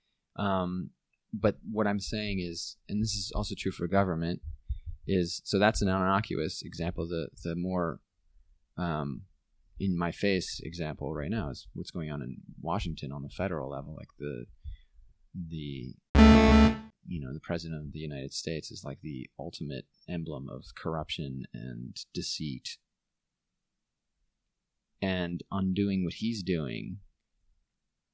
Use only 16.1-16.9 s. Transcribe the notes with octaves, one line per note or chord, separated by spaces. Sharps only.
C#2 A3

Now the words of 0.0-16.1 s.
Um, but what I'm saying is, and this is also true for government, is so that's an innocuous example. The the more um, in my face example right now is what's going on in Washington on the federal level. Like the the